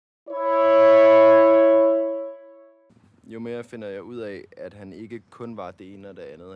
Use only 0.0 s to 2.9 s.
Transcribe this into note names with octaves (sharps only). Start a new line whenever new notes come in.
E4 C#5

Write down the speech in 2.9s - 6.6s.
jo mere finder jeg ud af, at han ikke kun var det ene og det andet.